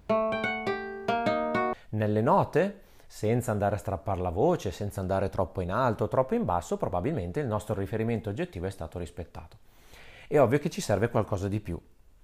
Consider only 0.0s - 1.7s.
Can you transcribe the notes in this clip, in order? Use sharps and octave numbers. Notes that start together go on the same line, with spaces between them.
A3
G5
F#5
G4
A#3
D#4
F#4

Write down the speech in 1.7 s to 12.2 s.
nelle note, senza andare a strappare la voce, senza andare troppo in alto o troppo in basso, probabilmente il nostro riferimento oggettivo è stato rispettato. È ovvio che ci serve qualcosa di più.